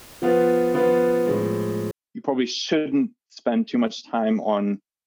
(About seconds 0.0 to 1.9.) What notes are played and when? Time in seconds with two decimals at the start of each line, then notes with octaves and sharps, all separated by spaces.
0.22 F3 B3 F4 B4
0.74 F3 B3 F4 B4
1.26 A2 F3 G#3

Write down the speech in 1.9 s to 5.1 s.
you probably shouldn't spend too much time on